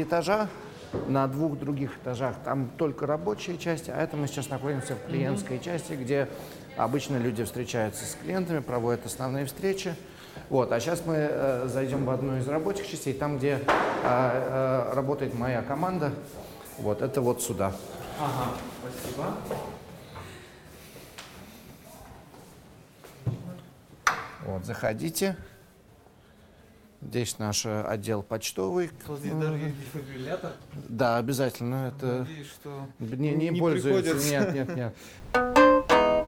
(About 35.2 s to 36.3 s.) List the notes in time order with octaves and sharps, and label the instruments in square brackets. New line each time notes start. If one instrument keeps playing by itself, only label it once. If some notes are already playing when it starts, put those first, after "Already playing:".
[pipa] B3
D4 C5
E3 G#3 B3 D#4